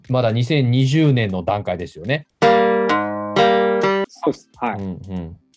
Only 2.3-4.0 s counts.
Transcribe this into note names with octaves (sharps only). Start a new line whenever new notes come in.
G3 A#3
G#2
G3 A#3
G3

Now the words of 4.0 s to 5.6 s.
そうです。はい。うんうん、